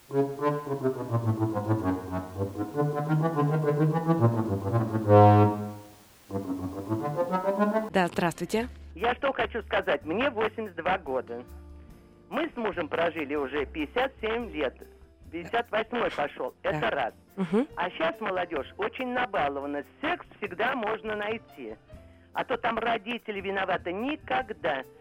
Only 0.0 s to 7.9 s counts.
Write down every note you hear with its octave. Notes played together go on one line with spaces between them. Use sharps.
C#3
D3
C#3
C3
B2
A#2
A2
A2
G#2
A2
F#2
F#2
G2
G#2
D3
D3
D#3
E3
D3
D#3
D3
D#3
E3
E3
A#2
A2
G2
G2
A#2
A2
A2
G#2
G2
F#2
F#2
G2
A2
D3
F3
F#3
G3
G#3
A3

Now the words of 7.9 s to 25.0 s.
Да, здравствуйте. Я что хочу сказать, мне 82 года. Мы с мужем прожили уже 57 лет. 58 пошел. Это да. раз. Угу. А сейчас молодежь очень набалована. Секс всегда можно найти. А то там родители виноваты никогда.